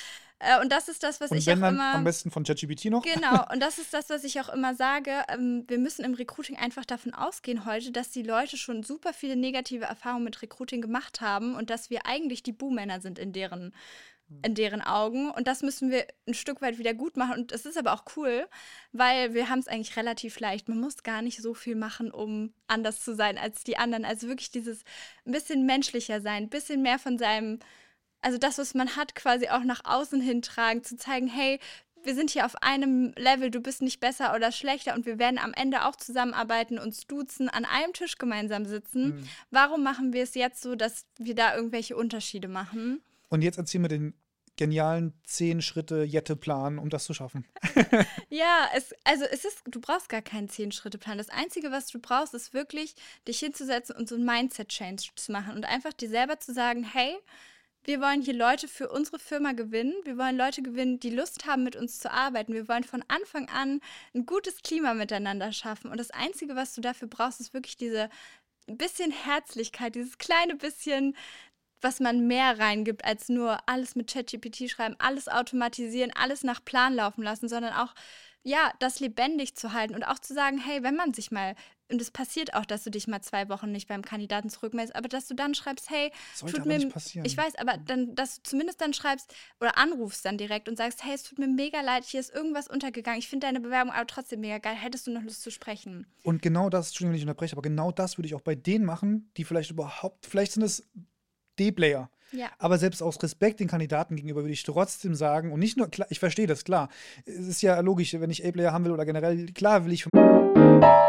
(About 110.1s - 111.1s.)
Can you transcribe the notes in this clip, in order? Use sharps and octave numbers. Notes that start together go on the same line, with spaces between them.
F#3 G3 A#3 C#4 D#4 D#5
G4
D#3 A#3 C4 D4 G#4
D5 E5 G#5 A#5 B5